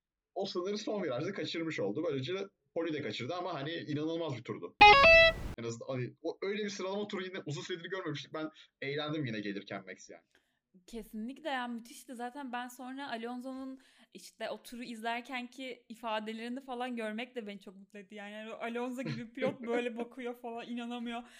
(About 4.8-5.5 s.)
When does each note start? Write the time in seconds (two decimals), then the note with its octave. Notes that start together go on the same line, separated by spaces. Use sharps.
4.82 G#4
4.93 C#5
5.05 E5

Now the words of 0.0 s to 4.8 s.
o sınırı son virajda kaçırmış oldu. Böylece Poli de kaçırdı ama hani inanılmaz bir turdu.